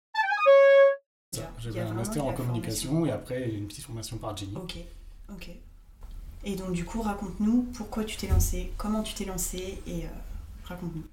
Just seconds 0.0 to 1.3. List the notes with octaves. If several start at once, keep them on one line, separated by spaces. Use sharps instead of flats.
A5
G5
G#5
D#6
C#5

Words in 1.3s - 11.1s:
c'est ça. J'avais a un master en communication formation. et après une petite formation par Jenny. Ok, ok. Et donc du coup, raconte-nous pourquoi tu t'es lancé, comment tu t'es lancé et euh, raconte-nous.